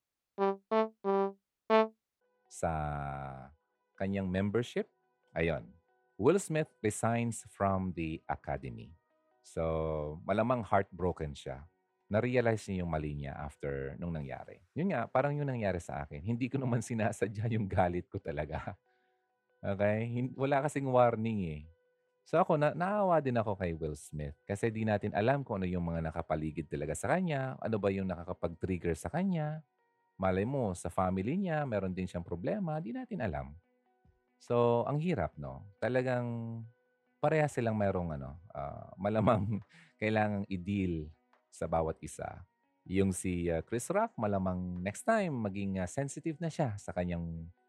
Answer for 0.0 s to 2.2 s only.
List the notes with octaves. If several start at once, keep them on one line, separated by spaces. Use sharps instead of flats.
G3
A3
G3
A3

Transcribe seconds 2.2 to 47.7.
sa kanyang membership. Ayun. Will Smith resigns from the academy. So, malamang heartbroken siya. Na-realize niya yung mali niya after nung nangyari. Yun nga, parang yung nangyari sa akin. Hindi ko naman sinasadya yung galit ko talaga. Okay? Wala kasing warning eh. So ako, na naawa din ako kay Will Smith kasi di natin alam kung ano yung mga nakapaligid talaga sa kanya, ano ba yung nakakapag-trigger sa kanya. Malay mo, sa family niya, meron din siyang problema, di natin alam. So, ang hirap, no? Talagang pareha silang mayroong ano, uh, malamang kailangang i-deal sa bawat isa. Yung si uh, Chris Rock, malamang next time maging uh, sensitive na siya sa kanyang